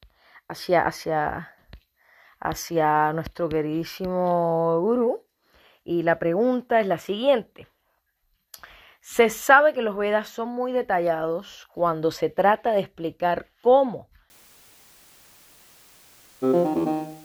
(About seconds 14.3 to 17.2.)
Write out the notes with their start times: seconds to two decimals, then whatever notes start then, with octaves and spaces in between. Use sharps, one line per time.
16.42 C3
16.53 F3
16.64 D#3
16.75 E2
16.86 D#3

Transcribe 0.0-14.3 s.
hacia, hacia, hacia nuestro queridísimo gurú. Y la pregunta es la siguiente. Se sabe que los Vedas son muy detallados cuando se trata de explicar cómo